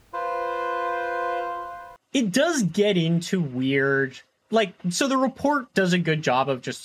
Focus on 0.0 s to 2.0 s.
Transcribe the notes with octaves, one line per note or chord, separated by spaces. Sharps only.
F4 B4 C5